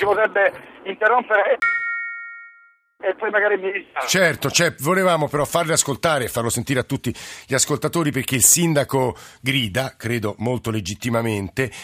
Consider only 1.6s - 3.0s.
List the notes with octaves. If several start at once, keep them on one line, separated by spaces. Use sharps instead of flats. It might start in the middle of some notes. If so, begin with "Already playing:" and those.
F6 A#6 C#7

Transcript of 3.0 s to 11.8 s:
e poi magari mi diciamo. Certo, cioè, volevamo però farle ascoltare e farlo sentire a tutti gli ascoltatori perché il sindaco grida, credo molto legittimamente,